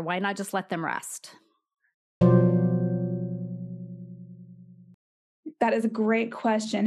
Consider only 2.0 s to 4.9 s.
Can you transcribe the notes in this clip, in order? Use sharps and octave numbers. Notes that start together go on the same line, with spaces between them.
B2 F3 F#3 C5 D5